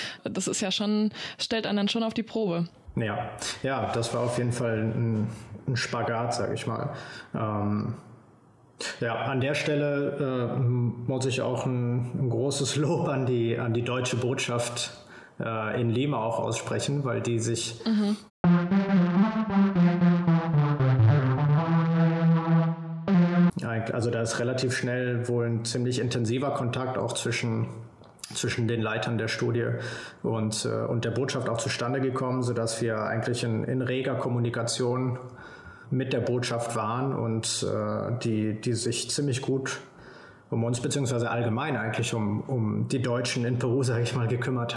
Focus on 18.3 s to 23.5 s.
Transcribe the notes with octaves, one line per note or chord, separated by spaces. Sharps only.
F3
G3
G3
F3
G3
A3
G3
F3
F3
E3
D3
C3
A2
D3
C3
D3
D3
E3
G3
F3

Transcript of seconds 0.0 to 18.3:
Das ist ja schon, stellt einen dann schon auf die Probe. Ja, ja, das war auf jeden Fall ein, ein Spagat, sag ich mal. Ähm, ja, an der Stelle äh, muss ich auch ein, ein, großes Lob an die, an die deutsche Botschaft äh, in Lima auch aussprechen, weil die sich, mhm.